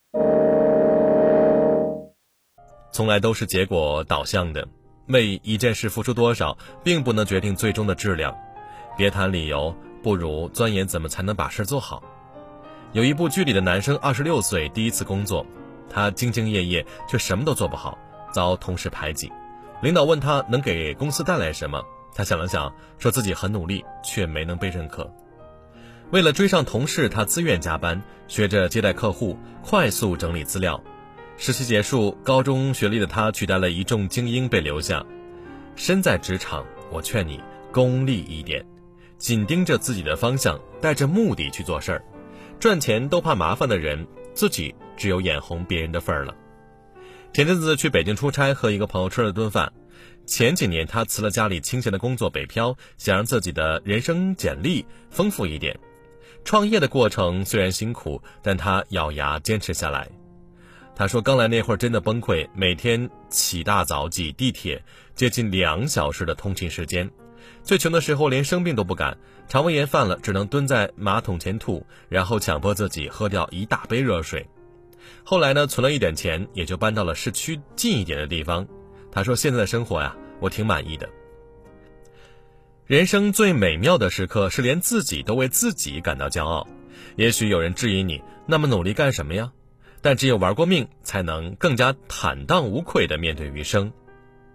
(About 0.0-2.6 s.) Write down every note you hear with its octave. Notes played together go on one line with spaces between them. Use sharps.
D#2 G3 A3 C#4 A#4 D#5